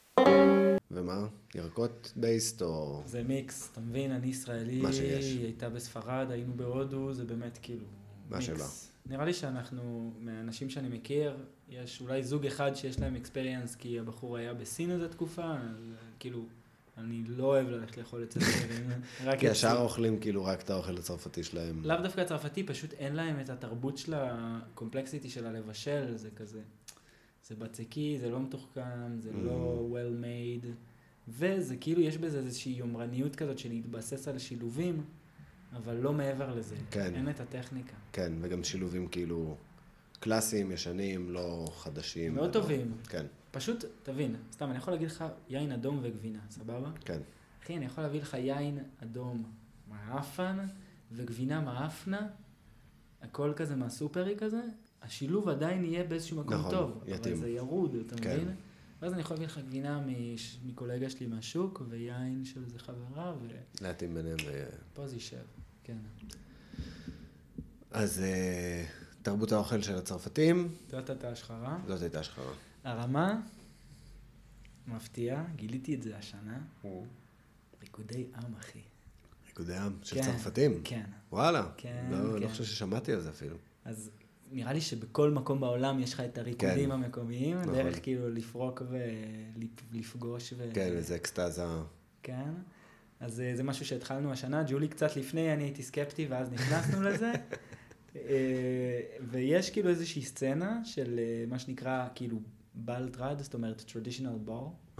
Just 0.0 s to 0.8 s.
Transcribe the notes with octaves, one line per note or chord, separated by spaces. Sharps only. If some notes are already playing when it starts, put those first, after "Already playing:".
C4
G3 C#4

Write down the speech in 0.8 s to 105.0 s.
ומה? ירקות בייסט או... זה מיקס, אתה מבין, אני ישראלי, מה שיש. היא הייתה בספרד, היינו בהודו, זה באמת כאילו מה מיקס. שבא. נראה לי שאנחנו, מהאנשים שאני מכיר, יש אולי זוג אחד שיש להם אקספריאנס, כי הבחור היה בסין איזה תקופה, אז כאילו, אני לא אוהב ללכת לאכול אצל אחרים. רק כי. השאר אוכלים כאילו רק את האוכל הצרפתי שלהם. לאו דווקא הצרפתי, פשוט אין להם את התרבות של הקומפלקסיטי של הלבשל, זה כזה, זה בצקי, זה לא מתוחכם, זה לא Mm. well made, וזה כאילו, יש בזה איזושהי יומרניות כזאת של להתבסס על שילובים, אבל לא מעבר לזה. כן. אין את הטכניקה. כן, וגם שילובים כאילו קלאסיים, ישנים, לא חדשים. מאוד טובים. כן, פשוט, תבין, סתם, אני יכול להגיד לך יין אדום וגבינה, סבבה? כן. אחי, אני יכול להביא לך יין אדום מעפן וגבינה מעפנה, הכל כזה מהסופרי כזה, השילוב עדיין יהיה באיזשהו מקום נכון, טוב, יתאים. אבל זה ירוד, אתה כן. מבין? ואז אני יכול להביא לך גבינה מש- מקולגה שלי מהשוק, ויין של איזה חברה, להתאים ביניהם. ו- ופה זה יישב, כן. אז אה, תרבות האוכל של הצרפתים, זאת הייתה השחרה. זאת הייתה השחרה. הרמה, מפתיע, גיליתי את זה השנה, ריקודי עם, אחי. ריקודי עם של כן, צרפתים. כן. וואלה. כן, לא, כן. לא חושב ששמעתי על זה אפילו. אז נראה לי שבכל מקום בעולם יש לך את הריקודים כן. המקומיים, נכון. דרך כאילו לפרוק ולפגוש ו... כן, איזה אקסטזה. כן. אז אה, זה משהו שהתחלנו השנה, ג'ולי קצת לפני, אני הייתי סקפטי ואז נכנסנו לזה. אה, ויש כאילו איזושהי סצנה של אה, מה שנקרא כאילו בלטרד, זאת אומרת traditional bar.